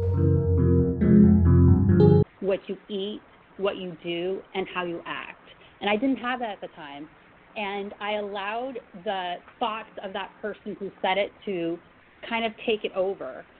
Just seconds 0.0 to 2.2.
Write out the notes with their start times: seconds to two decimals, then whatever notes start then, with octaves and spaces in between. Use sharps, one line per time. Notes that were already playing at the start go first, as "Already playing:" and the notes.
Already playing: F#2 A#4
0.14 C#3 E3
0.36 F2
0.57 C3 F3
0.80 E2
1.01 C3 F3 G#3
1.24 F2
1.45 C3 F3
1.68 G2
1.89 D3 F3
2.00 G#4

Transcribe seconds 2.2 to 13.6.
what you eat, what you do, and how you act. And I didn't have that at the time. And I allowed the thoughts of that person who said it to kind of take it over.